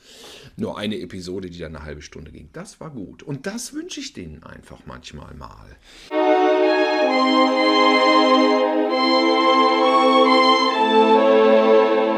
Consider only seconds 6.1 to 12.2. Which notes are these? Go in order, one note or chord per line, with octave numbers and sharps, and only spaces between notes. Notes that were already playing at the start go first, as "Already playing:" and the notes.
Already playing: D#4 F#4 A4
F#5
G#5
C4 D#4 G#4 C6
C6
C4 E4 A4 C6
C6
C#6
C6
A3 C4 E4 A4 A5
C#5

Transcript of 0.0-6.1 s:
nur eine Episode, die dann eine halbe Stunde ging. Das war gut. Und das wünsche ich denen einfach manchmal mal.